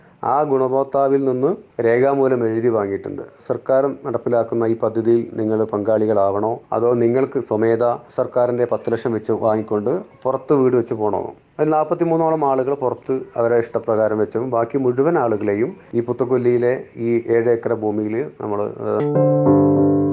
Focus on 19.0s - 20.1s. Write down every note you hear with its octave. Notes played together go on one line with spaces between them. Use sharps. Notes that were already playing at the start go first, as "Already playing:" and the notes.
Already playing: D3 A4
D3 C5
G2
G2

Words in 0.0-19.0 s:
ആ ഗുണഭോക്താവിൽ നിന്ന് രേഖാമൂലം എഴുതി വാങ്ങിയിട്ടുണ്ട്. സർക്കാർ നടപ്പിലാക്കുന്ന ഈ പദ്ധതിയിൽ നിങ്ങൾ പങ്കാളികളാവണോ? അതോ നിങ്ങൾക്ക് സ്വമേധ സർക്കാരിന്റെ പത്ത് ലക്ഷം വെച്ച് വാങ്ങിക്കൊണ്ട് പുറത്ത് വീട് വെച്ച് പോകണോ? അതിൽ നാൽപ്പത്തി മൂന്നോളം ആളുകൾ പുറത്ത് അവരെ ഇഷ്ടപ്രകാരം വെച്ചും ബാക്കി മുഴുവൻ ആളുകളെയും ഈ പുത്തക്കൊല്ലിയിലെ ഈ ഏഴ് ഏക്കർ ഭൂമിയിൽ നമ്മൾ